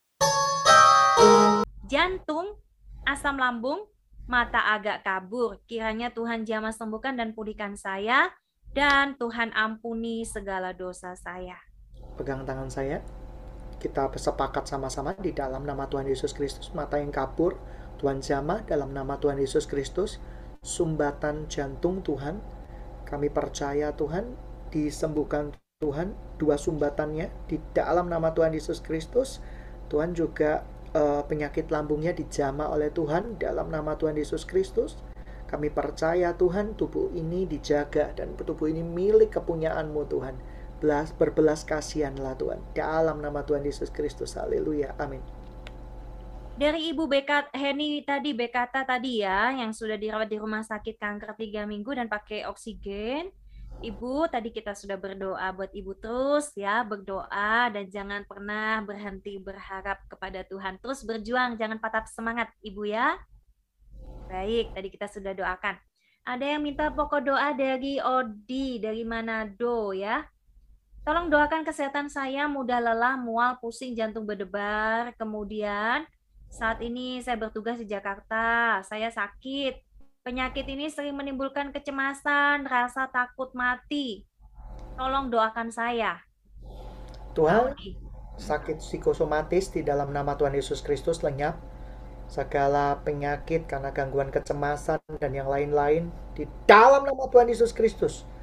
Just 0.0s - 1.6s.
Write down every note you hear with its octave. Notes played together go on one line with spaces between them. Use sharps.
C#5 A5
C#5 D#5 E5 G5
G#3 E4 A#4